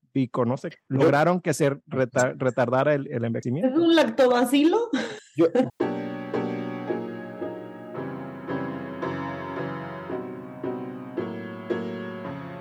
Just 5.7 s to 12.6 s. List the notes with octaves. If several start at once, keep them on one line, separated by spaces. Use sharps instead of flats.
B2 F#3 A#3 D4 G4
B2 F#3 A#3 D4 G4
A#2 F#3 A#3 D#4 G#4
A#2 F#3 A#3 D#4 G#4
F#2 C#3 E3 G3 C4
F#2 C#3 E3 G3 C4
F#2 C#3 E3
F#2 C#3 E3
B2 G3 C4 D#4 F#4
B2 G3 C4 D#4 F#4
A2 F#3 A#3
A2 F#3 A#3
F2 C#3 F3